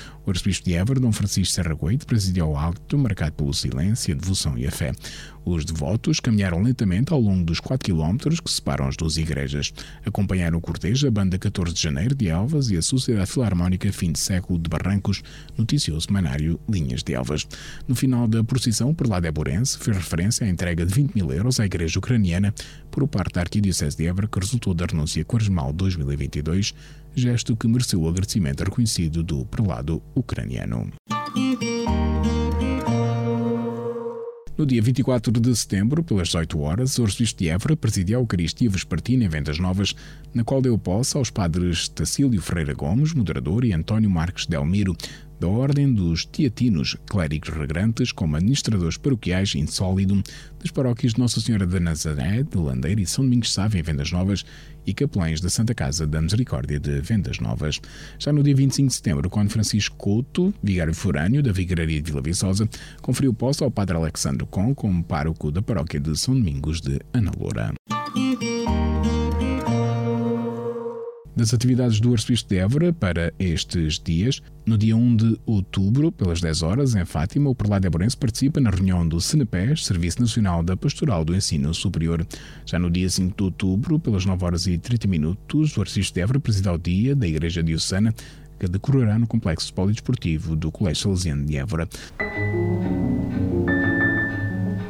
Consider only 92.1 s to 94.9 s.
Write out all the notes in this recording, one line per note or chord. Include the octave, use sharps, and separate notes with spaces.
G#3 B6
G#2
F3
F#3
C#2
B2
G#3
F#2
F3
C#4 A6
A2 A6
G#3 A6
C#4 A6
G#2
F#3
G#3